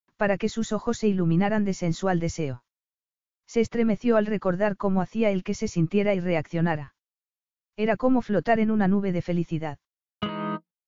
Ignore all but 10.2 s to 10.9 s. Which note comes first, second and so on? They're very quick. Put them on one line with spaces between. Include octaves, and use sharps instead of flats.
G#3 E3 D#4